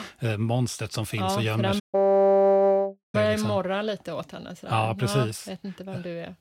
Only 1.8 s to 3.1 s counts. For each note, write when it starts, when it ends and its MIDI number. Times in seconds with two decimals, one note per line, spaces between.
1.94 2.86 55